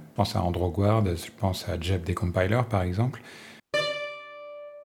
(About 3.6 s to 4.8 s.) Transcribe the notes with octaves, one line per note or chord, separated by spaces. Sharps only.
D5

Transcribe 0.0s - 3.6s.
Je pense à AndroGuard, je pense à Jeb Decompiler par exemple.